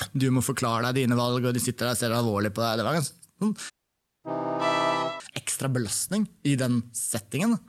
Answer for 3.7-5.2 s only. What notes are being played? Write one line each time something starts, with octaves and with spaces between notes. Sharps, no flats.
C3 E3 D#4
E5 A5 B5 D6